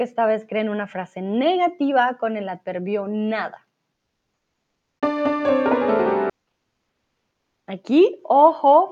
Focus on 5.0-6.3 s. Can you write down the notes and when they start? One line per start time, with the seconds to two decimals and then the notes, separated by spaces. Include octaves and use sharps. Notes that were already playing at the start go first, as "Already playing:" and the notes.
5.03 D4 D5
5.25 D4 D5
5.45 C#5
5.48 C4 C5
5.66 A#4
5.71 B3 B4
5.81 G#4
5.88 A3 A4
5.99 F#4
6.05 G3 G4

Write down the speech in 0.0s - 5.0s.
esta vez creen una frase negativa con el adverbio nada.